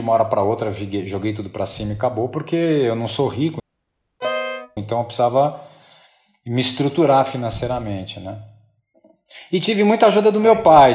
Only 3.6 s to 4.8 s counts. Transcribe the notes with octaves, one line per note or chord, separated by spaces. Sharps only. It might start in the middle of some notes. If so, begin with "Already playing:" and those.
B3 C5 D#5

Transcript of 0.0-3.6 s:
uma hora para outra, joguei tudo para cima e acabou, porque eu não sou rico,